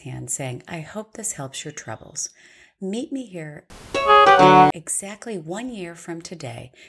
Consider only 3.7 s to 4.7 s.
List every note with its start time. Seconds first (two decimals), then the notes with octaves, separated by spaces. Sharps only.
3.94 C#5 E5
4.08 G#4
4.26 G4 B4 F#5
4.39 D3 F#3 F#4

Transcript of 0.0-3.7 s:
hand, saying, I hope this helps your troubles. Meet me here